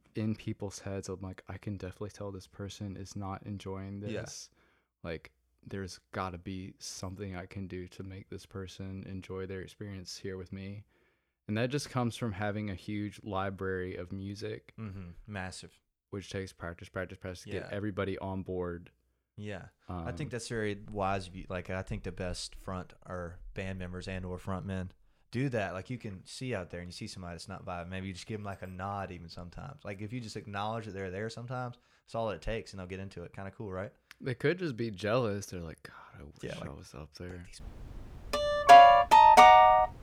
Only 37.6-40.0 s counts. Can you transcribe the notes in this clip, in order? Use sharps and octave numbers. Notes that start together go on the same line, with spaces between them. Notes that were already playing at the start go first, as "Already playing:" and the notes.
D5
C#5 D5 F5 B5
D#5 A5 A#5
D#5 F#5 A#5 D6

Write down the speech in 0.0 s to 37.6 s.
in people's heads. I'm like, I can definitely tell this person is not enjoying Yeah. this. Like, there's got to be something I can do to make this person enjoy their experience here with me. And that just comes from having a huge library of music, mm-hmm. Massive. which takes practice, practice, practice to Yeah. get everybody on board. Yeah. Um, I think that's very wise of you. Like I think the best front or band members and or front men do that. Like you can see out there and you see somebody that's not vibing. Maybe you just give them like a nod even sometimes. Like if you just acknowledge that they're there sometimes, that's all it takes and they'll get into it. Kind of cool, right? they could just be jealous. They're like, God, I wish Yeah, I was up there. These